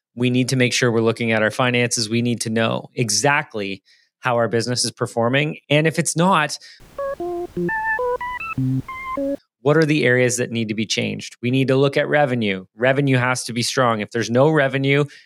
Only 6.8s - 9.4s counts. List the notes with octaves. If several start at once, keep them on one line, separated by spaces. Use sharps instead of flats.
C#5
F4
F3
A5
B4
B5
E6
C3
C6
C#4